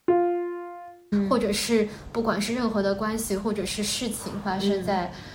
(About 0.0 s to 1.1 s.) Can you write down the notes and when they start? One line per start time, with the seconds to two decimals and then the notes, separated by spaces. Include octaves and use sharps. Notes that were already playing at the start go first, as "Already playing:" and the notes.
0.08 F4